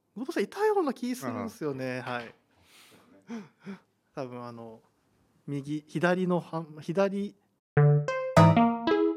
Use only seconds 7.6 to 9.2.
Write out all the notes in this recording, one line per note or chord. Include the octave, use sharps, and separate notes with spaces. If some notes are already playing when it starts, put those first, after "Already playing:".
D3
C5
G#2 E3 D5 E5 A#5 D#6
A#3
E4 G#4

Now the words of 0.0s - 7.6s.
後藤さんいたような気するんですよね。はい。多分あの右左の半左